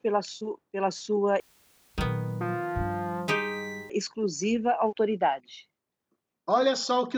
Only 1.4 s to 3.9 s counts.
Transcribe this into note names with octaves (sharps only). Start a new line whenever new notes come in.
A#2 D#3 F#3 B3
F3
G2 G3
G#3 D#4 G4 B6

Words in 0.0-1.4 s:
pela, su, pela sua